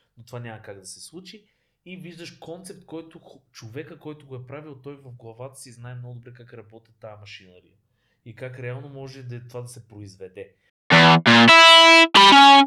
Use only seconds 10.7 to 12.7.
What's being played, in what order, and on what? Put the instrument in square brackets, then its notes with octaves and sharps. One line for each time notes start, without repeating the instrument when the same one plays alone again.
[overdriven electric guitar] E2
A#2
E4
G4 B5
C#4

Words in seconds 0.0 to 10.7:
но това няма как да се случи. И виждаш концепт, който човека, който го е правил, той в главата си знае много добре как работи тази машинария. и как реално може да, това да се произведе.